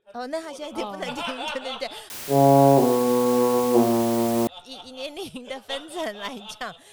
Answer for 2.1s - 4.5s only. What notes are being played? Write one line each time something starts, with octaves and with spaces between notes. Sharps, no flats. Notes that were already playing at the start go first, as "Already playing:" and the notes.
C#3
B2
A#2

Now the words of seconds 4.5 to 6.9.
以以年龄的分层来讲，